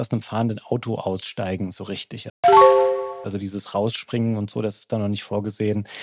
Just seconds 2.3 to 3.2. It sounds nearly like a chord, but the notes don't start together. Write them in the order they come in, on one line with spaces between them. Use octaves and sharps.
F5 G4 A5 C#6 C5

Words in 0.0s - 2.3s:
aus einem fahrenden Auto aussteigen, so richtig.